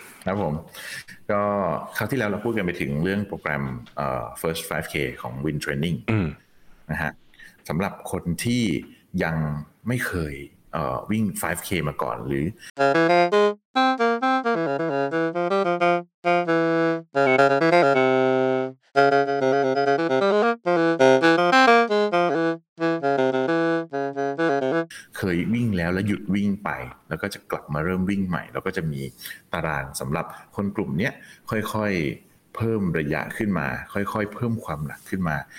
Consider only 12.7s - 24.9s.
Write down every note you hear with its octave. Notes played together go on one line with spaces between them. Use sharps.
C#3
E3
F3
G#3
C4
A#3
C4
A#3
E3
C#3
E3
C#3
E3
F3
G3
F3
F3
F3
E3
C#3
C3
C#3
C#3
E3
F3
C#3
C3
C#3
C#3
C#3
C3
C#3
C3
C#3
C#3
E3
C3
G3
G#3
A#3
F3
E3
C3
E3
F3
C4
A#3
G#3
F3
C#3
E3
E3
C#3
C3
C3
E3
C#3
C#3
E3
C#3
C3
E3